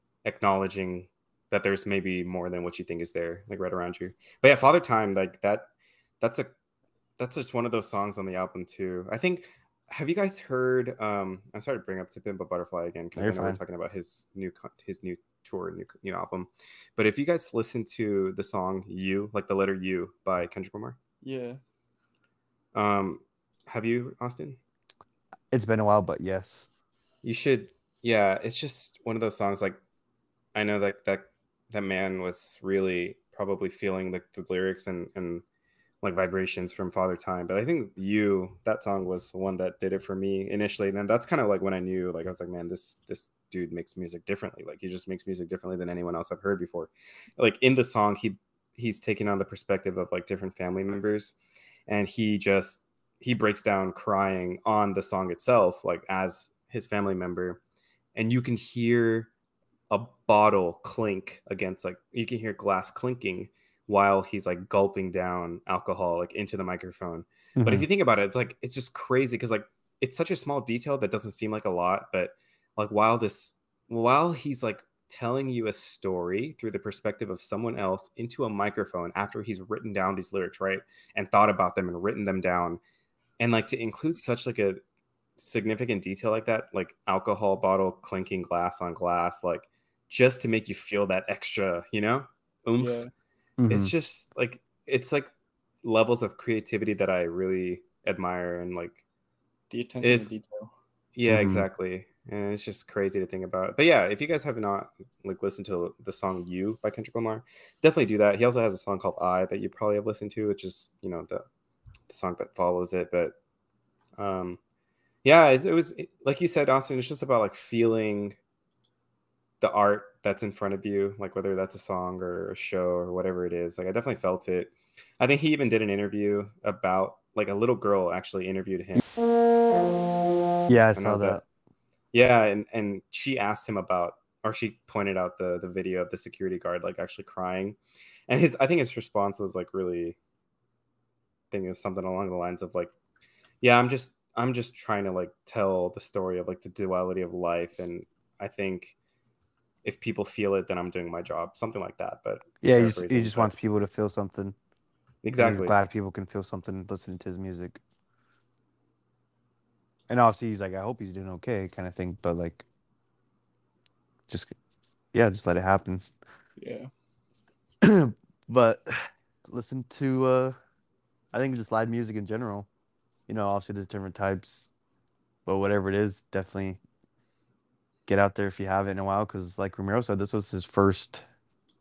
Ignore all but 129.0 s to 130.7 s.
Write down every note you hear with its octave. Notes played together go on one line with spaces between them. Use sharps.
A#3
F3
F3